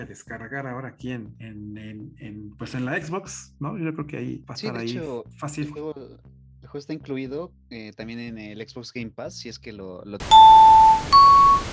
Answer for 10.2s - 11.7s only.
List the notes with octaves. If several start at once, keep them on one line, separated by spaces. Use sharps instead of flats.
A5
C#6